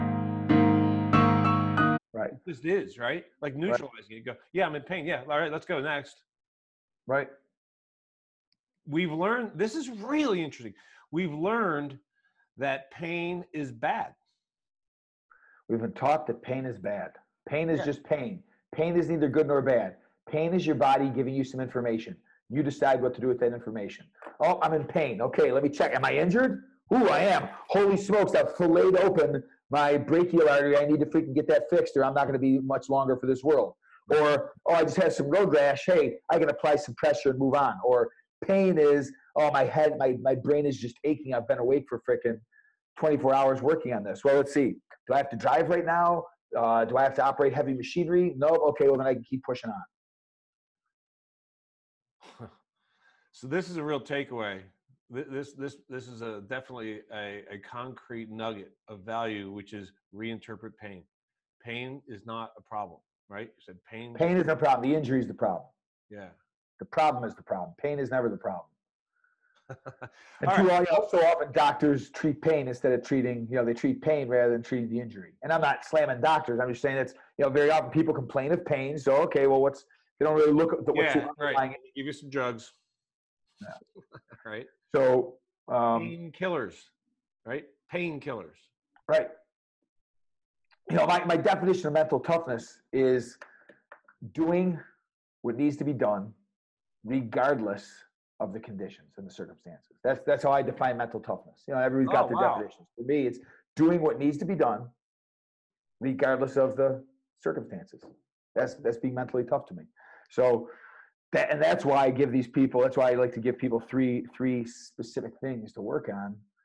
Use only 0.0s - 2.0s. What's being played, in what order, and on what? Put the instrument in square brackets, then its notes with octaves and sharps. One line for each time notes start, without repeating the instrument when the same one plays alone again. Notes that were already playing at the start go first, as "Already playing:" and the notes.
Already playing: [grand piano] G#2 D#3 A#3
G#2 D#3 A#3
G#2 D#3 A#3 C#6 E6
C#6 E6
D#3 A#3 D#6 F#6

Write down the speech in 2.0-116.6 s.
Right. It just is, right? Like neutralizing it. Go, yeah, I'm in pain. Yeah, all right, let's go next. Right. We've learned this is really interesting. We've learned that pain is bad. We've been taught that pain is bad. Pain is Yeah. just pain. Pain is neither good nor bad. Pain is your body giving you some information. You decide what to do with that information. Oh, I'm in pain. Okay, let me check. Am I injured? Ooh, I am. Holy smokes, I've filleted open my brachial artery. I need to freaking get that fixed or I'm not going to be much longer for this world. Or, oh, I just had some road rash. Hey, I can apply some pressure and move on. Or pain is, oh, my head, my, my brain is just aching. I've been awake for freaking 24 hours working on this. Well, let's see. Do I have to drive right now? Uh, do I have to operate heavy machinery? No. Okay, well, then I can keep pushing on. So this is a real takeaway. This this this is a definitely a, a concrete nugget of value, which is reinterpret pain. Pain is not a problem, right? You said pain. Pain is the problem. The injury is the problem. Yeah. The problem is the problem. Pain is never the problem. And All too, right. all- so often doctors treat pain instead of treating, you know, they treat pain rather than treating the injury. And I'm not slamming doctors. I'm just saying it's, you know, very often people complain of pain. So, okay, well, what's, they don't really look at the, Yeah, right. Give you some drugs. Yeah. right. So, um, Painkillers. Right. Painkillers. right. You know, my, my definition of mental toughness is doing what needs to be done regardless of the conditions and the circumstances. That's, that's how I define mental toughness. You know, everybody's got Oh, their wow. definitions. For me, it's doing what needs to be done regardless of the circumstances. That's that's being mentally tough to me. So that and that's why I give these people. That's why I like to give people three three specific things to work on